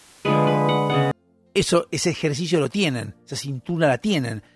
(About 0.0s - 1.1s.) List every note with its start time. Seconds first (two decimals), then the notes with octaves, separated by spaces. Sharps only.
0.25 D3 F3 G#3 B4
0.47 B4
0.69 F#5
0.90 C#3 G#3 B3 F#5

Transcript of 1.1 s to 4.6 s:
eso, ese ejercicio lo tienen, esa cintura la tienen.